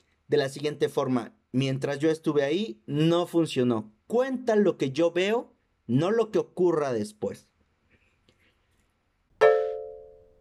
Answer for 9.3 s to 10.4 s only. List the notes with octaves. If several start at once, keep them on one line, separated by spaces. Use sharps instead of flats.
A4 C5 D5 F5